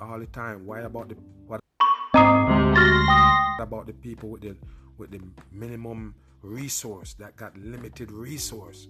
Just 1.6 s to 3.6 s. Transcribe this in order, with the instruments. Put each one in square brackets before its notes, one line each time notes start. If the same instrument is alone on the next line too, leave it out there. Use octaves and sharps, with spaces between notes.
[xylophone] B5 C#6
[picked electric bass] G#2 C4 [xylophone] D#5 A#5 D#6 [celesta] D6 C7
[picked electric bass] D2 G#3 [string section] C3
[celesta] F#4 C#6 [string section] C6 A#6 [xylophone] F6 A6
[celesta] G5 D#6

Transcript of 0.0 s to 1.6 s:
all the time. Why about the what